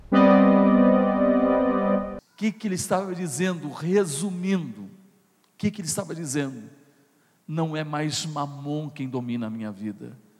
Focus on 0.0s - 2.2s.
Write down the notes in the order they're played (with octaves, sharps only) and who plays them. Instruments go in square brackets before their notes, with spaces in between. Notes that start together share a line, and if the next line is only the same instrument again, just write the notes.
[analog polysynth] G3 B3 C4 D5 D#5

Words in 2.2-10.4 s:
O que, que ele estava dizendo? Resumindo, o que, que ele estava dizendo? Não é mais mamon quem domina a minha vida,